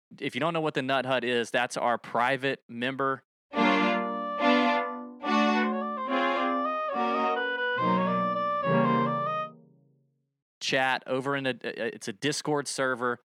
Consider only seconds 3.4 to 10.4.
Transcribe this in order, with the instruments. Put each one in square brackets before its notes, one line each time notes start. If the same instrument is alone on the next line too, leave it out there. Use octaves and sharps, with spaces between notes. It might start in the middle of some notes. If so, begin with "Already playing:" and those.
[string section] G3 A#3 D4 F4 [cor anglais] D5
[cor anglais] C#5
D5
[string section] B3 D4 F4
[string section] A3 D4 F#4 [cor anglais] D5
[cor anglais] B4
C5
C#5
D5
C5
[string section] C4 F4 G#4 [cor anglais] C#5
[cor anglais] D5
D#5
C#5
[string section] A#3 C#4 F#4 A#4 [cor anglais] D5
[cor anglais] D#5
B4
B4
[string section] B2 F#3 A#3 D#4 [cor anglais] C5
[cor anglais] C#5
D5
D5
[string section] C#3 E3 G3 A#3 [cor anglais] C#5
[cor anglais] C5
D5
D#5